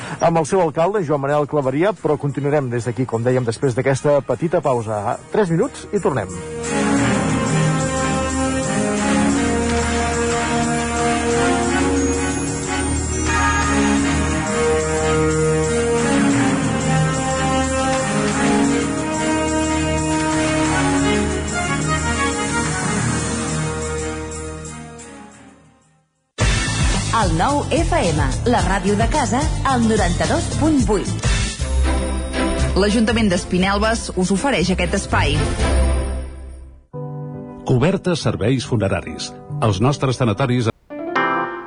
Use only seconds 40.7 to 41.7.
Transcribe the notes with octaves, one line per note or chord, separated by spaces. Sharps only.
D4
E4
F4
C3 E3 A3 C4 G4
F4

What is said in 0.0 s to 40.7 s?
amb el seu alcalde, Joan Manel Claveria, però continuarem des d'aquí, com dèiem, després d'aquesta petita pausa. 3 minuts i tornem. El nou FM, la ràdio de casa, al 92.8. L'Ajuntament d'Espinelves us ofereix aquest espai. Cobertes serveis funeraris. Els nostres tanatoris